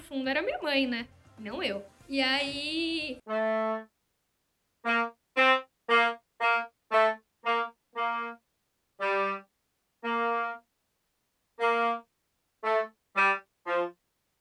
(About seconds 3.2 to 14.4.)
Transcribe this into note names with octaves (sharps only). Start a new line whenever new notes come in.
A3
A#3
C4
A#3
A#3
A3
A#3
A#3
G3
A#3
A#3
A3
G3
F3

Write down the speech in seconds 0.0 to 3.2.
fundo era minha mãe, né? Não eu. E aí